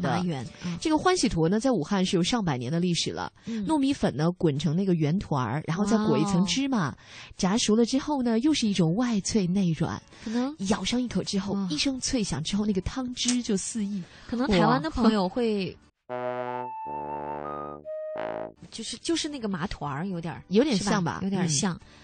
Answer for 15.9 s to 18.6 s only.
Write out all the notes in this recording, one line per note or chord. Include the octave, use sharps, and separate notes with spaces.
B2 D#5
A5
D2
D#6
D#5
A1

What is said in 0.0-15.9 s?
大麻园。嗯、这个欢喜坨呢，在武汉是有上百年的历史了。嗯、糯米粉呢，滚成那个圆团儿，然后再裹一层芝麻，炸熟了之后呢，又是一种外脆内软。可能咬上一口之后，一声脆响之后，那个汤汁就四溢。可能台湾的朋友会